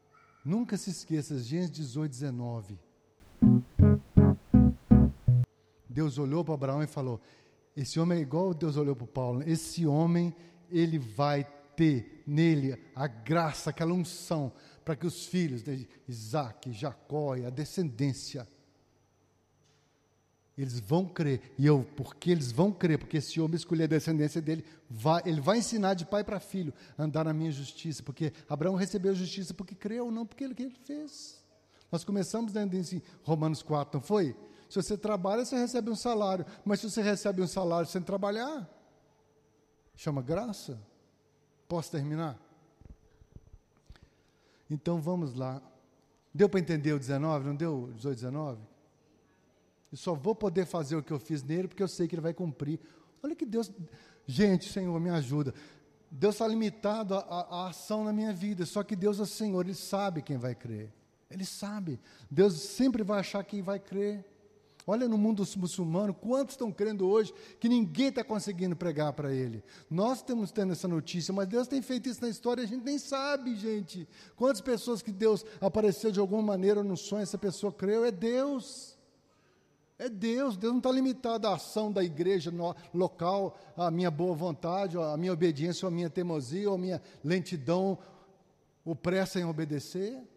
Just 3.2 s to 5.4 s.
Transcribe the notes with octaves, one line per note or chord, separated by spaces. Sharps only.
B2 G#3 B3
F#2 C#3 G#3
F#2 C#3 G#3
C#2 B2 G#3 B3
C#2 B2 G#3 B3
B2